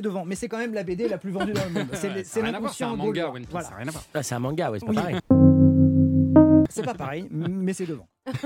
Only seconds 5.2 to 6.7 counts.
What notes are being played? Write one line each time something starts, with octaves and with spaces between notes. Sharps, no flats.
F#2 D#3 C4
D#4